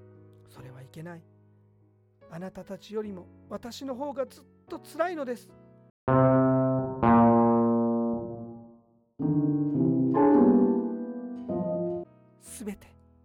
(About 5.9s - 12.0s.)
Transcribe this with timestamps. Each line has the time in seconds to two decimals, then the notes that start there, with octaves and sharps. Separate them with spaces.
6.08 C3
7.03 A#2
9.19 D3 D#3
9.74 C3 E3 E4
10.14 D4 G#4 C#5 G#5 A5 C6
10.32 G3 A#3 B3 E4 G4
11.49 F3 D#5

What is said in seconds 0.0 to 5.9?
それはいけない。あなたたちよりも私の方がずっと辛いのです。